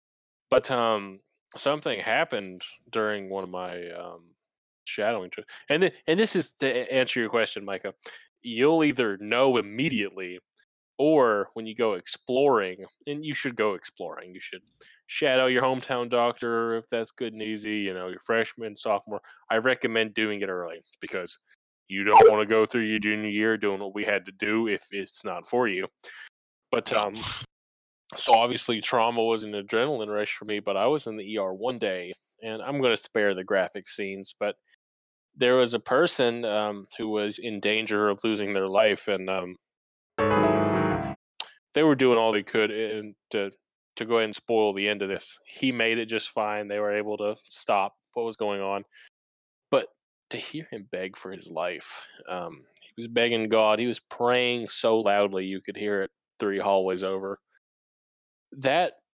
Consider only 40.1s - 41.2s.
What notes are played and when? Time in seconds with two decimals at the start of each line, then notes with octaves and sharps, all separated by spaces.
40.18 G#2 A4 C#5
40.30 G#4 B4
40.36 D#3 F#3
40.43 E4
40.55 G#2
40.73 D#3 F#3
40.90 C#2